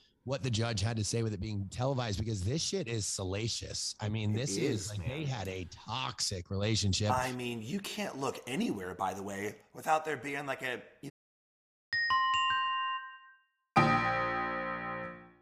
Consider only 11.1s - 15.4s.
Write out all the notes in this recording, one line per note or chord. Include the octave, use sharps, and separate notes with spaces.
A#6
C6
F7
G6
A#1 G5 D#6 D7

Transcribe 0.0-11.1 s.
what the judge had to say with it being televised because this shit is salacious. I mean, this is, is, like man. they had a toxic relationship. I mean, you can't look anywhere, by the way, without there being like a you